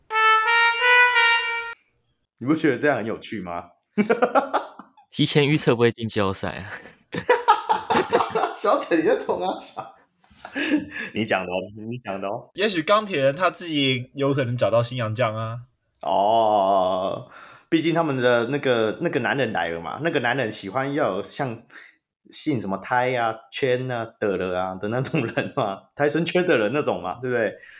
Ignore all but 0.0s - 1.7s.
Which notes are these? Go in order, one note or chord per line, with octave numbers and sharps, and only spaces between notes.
A4
A#4
B4
A#4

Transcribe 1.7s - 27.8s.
你不觉得这样很有趣吗？提前预测不会进季后赛啊？小铁也从啊想，你讲的哦，你讲的哦。也许钢铁人他自己有可能找到新洋将啊。哦，毕竟他们的那个那个男人来了嘛，那个男人喜欢要有像信什么胎啊、圈啊、的了啊的那种人嘛，胎生圈的人那种嘛，对不对？